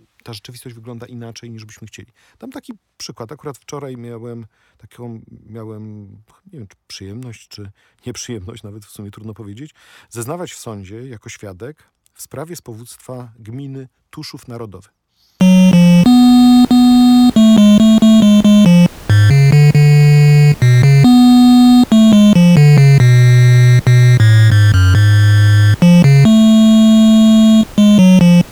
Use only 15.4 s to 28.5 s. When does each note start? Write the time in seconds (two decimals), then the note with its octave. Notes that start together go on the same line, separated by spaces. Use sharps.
15.41 F#3
15.73 F3
16.06 B3
16.71 B3
17.36 A3
17.58 G#3
17.80 A3
18.01 A3
18.22 G#3
18.45 G#3
18.66 F3
19.10 G#2
19.31 C#3
19.52 D3
19.74 D3
20.62 B2
20.83 C#3
21.04 B3
21.92 A3
22.13 G#3
22.35 F3
22.57 D3
22.78 C#3
23.00 B2
23.87 B2
24.20 A2
24.52 G#2
24.74 F#2
24.95 G#2
25.82 F3
26.04 C#3
26.25 A3
27.78 G#3
27.99 F#3
28.21 F3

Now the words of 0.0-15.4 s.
ta rzeczywistość wygląda inaczej niż byśmy chcieli. Dam taki przykład. Akurat wczoraj miałem taką, miałem, nie wiem, czy przyjemność, czy nieprzyjemność, nawet w sumie trudno powiedzieć, zeznawać w sądzie jako świadek w sprawie z powództwa gminy Tuszów Narodowy.